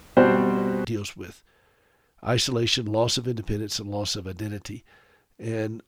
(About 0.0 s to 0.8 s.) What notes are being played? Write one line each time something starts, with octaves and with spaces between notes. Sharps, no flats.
B2 G3 C4 F#4 C5